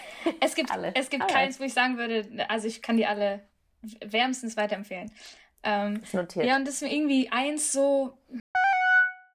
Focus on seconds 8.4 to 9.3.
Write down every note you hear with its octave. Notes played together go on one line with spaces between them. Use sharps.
F#5
G5
F#5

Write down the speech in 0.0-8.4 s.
Es gibt, alle. Es gibt alle. keins, wo ich sagen würde, also ich kann die alle wärmstens weiterempfehlen. Ähm, notiert. Ja, und das ist mir irgendwie eins so